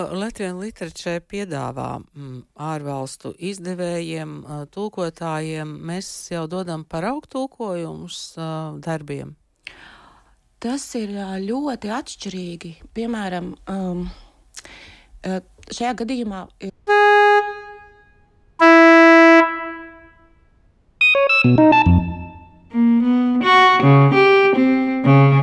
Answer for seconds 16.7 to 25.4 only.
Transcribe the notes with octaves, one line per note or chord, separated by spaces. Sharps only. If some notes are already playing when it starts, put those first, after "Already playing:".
G#4
E4
D#6
C#5
E6
B2
D#4
A5
F2
A#3
B3
F#4
C#3
G4
C4
C#3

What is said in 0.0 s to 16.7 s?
Latvijas literatūra piedāvā mm, ārvalstu izdevējiem, tulkotājiem? Mēs jau dodam paraugu tulkojumus darbiem. Tas ir ļoti atšķirīgi. Piemēram, um, šajā gadījumā